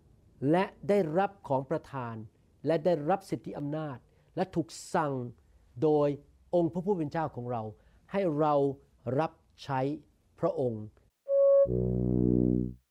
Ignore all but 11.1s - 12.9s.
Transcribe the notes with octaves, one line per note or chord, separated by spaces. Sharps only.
C#5
B1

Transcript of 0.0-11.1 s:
และได้รับของประทานและได้รับสิทธิอำนาจและถูกสั่งโดยองค์พระผู้เป็นเจ้าของเราให้เรารับใช้พระองค์